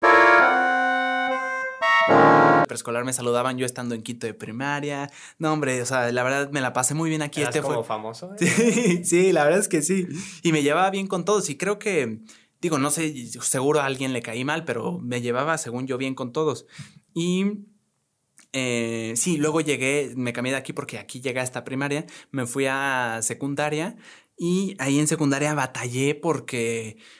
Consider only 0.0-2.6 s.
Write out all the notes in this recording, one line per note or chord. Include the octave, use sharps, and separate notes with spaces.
E4 F4 A4 A#4 C#5 D5
C4 F#5
C5
E5 A#5 C#6
A#2 D3 D#3 F3 G#3 C#4